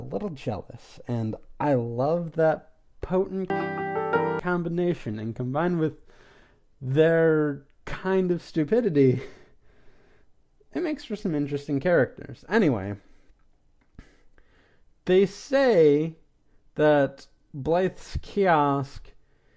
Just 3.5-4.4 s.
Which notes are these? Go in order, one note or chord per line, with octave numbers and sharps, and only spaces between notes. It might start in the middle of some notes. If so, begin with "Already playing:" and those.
Already playing: G2 E3 G3 G4
G4
G4
A4
G2 E3 G3 A#4